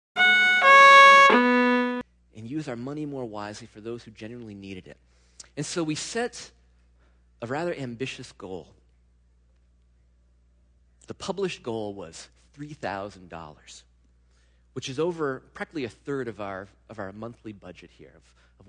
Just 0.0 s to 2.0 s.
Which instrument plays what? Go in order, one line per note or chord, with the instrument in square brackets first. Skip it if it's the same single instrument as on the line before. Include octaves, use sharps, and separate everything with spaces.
[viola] F#5
C#5
B3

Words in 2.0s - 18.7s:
and use our money more wisely for those who genuinely needed it. And so we set a rather ambitious goal the published goal was $3,000, which is over practically a third of our, of our monthly budget here, of, of